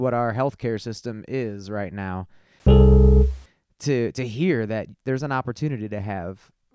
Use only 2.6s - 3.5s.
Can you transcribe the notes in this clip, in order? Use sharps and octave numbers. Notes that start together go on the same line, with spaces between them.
C2 G#4 A4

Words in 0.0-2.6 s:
what our healthcare system is right now.